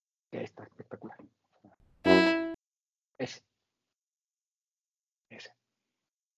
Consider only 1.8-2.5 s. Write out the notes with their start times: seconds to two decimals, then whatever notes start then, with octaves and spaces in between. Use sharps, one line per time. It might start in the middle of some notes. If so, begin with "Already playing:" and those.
2.06 F#2 E4